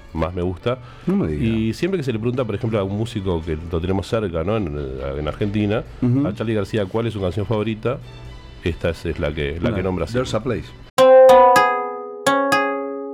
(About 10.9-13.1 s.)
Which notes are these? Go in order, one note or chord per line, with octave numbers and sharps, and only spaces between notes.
C4
B3
G#4
C#4
G#4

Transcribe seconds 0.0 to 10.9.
más me gusta. y siempre que se le pregunta, por ejemplo, a un músico que lo tenemos cerca, ¿no? En, Argentina, a Charlie García, ¿cuál es su canción favorita? Esta es, la que la que nombra. There's a Place.